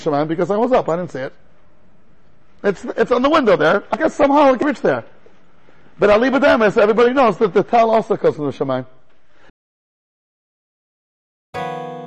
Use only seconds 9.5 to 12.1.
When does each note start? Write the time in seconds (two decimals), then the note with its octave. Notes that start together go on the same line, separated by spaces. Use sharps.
11.54 D#3 F3 B3 B4 C#5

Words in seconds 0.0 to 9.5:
Shemaim because I was up. I didn't see it. It's, it's on the window there. I guess somehow it reached there. But Ali B'Demes, everybody knows that the towel also comes from the Shemaim.